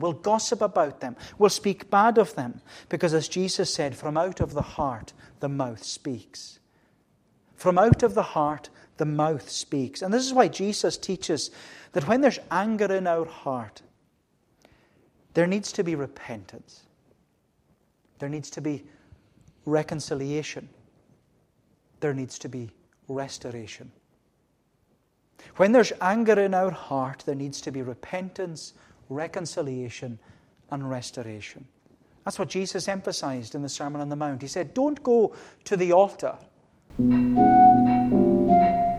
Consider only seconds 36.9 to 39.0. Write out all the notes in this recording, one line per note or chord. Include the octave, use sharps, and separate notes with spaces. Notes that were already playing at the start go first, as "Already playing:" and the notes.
B2
G#3 C#4 E4 F#5
B2
G3 C4 F4
F#3 F5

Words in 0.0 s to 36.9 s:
We'll gossip about them. We'll speak bad of them. Because as Jesus said, from out of the heart, the mouth speaks. From out of the heart, the mouth speaks. And this is why Jesus teaches that when there's anger in our heart, there needs to be repentance. There needs to be reconciliation. There needs to be restoration. When there's anger in our heart, there needs to be repentance, reconciliation, and restoration. That's what Jesus emphasized in the Sermon on the Mount. He said, Don't go to the altar.